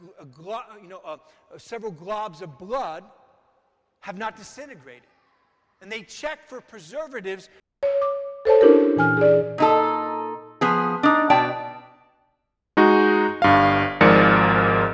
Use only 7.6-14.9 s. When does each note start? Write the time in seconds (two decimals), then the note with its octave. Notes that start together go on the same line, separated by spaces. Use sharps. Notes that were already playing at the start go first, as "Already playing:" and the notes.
7.83 C#5
8.02 D6
8.45 A4 C5 C#5 A5
8.61 C#4 D4 E4 G4 A#4
8.96 A#2 E3 G#5 F6
9.17 G#4 D5
9.58 A#2 D#4 A4
10.61 F3 B3 G#4
11.03 D4 D#4
11.30 B2 D5 G5 A5
12.77 G#3 D#4 F#4
13.42 G1 G2 F5
14.01 G#1 G#2 F3 A#4 D5 C#7